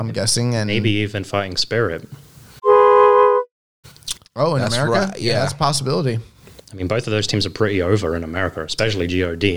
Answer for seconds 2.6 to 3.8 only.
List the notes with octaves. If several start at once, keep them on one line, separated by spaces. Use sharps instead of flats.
G#4 B4 C6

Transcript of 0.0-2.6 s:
I'm guessing. And Maybe even Fighting Spirit.